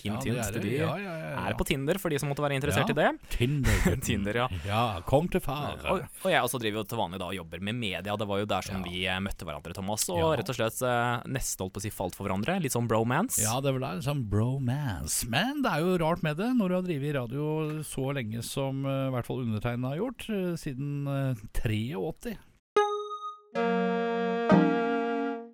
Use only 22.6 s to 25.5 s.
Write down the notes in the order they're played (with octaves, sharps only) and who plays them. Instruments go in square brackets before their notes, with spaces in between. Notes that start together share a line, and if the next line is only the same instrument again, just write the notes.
[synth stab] G#4 [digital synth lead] D#6
[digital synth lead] F#3 [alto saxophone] A#3
[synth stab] F3 G3 D#4 [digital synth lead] C#4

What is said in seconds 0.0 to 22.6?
Hint, Ja, hint er til det. Ja, ja, ja, ja. Er på Tinder, for de som måtte være interessert Ja. i det. Tinder. Tinder, ja. Ja, kom til far. Og, og jeg også driver jo til vanlig da og jobber med media. Det var jo der som Ja. vi eh, møtte hverandre, Thomas. Og Ja. rett og slett eh, nesten holdt på å si falt for hverandre. Litt sånn bromance. Ja, det var der, sånn bromance. Men det er jo rart med det, når du har drevet radio så lenge som eh, i hvert fall undertegnede har gjort, eh, siden eh, 83.